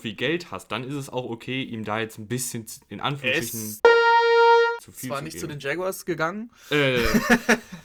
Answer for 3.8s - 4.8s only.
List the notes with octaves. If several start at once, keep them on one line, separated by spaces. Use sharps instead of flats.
A#4